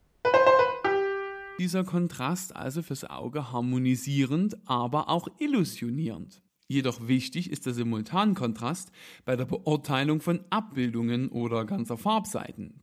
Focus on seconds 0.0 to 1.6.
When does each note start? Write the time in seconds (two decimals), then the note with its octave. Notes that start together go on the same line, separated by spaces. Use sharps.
0.25 B4
0.34 C5
0.46 C5
0.59 B4
0.84 G4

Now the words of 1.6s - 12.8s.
dieser Kontrast also fürs Auge harmonisierend, aber auch illusionierend. Jedoch wichtig ist der Simultankontrast bei der Beurteilung von Abbildungen oder ganzer Farbseiten,